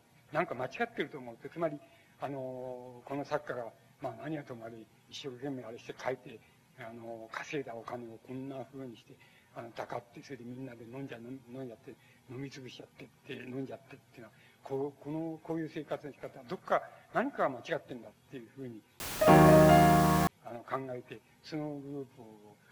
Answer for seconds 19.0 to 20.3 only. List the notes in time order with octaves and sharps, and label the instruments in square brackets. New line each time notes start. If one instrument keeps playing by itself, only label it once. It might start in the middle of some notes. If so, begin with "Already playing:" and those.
[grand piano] D#5
D#2 D#3 F#3 F5
D#5
F5